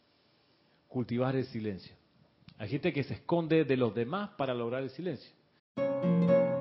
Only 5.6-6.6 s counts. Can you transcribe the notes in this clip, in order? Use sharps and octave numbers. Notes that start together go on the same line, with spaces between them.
C3 C#4 C#5
F3 A#3 C#4
C5
C3 C#4 C#5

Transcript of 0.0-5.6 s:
Cultivar el silencio. Hay gente que se esconde de los demás para lograr el silencio.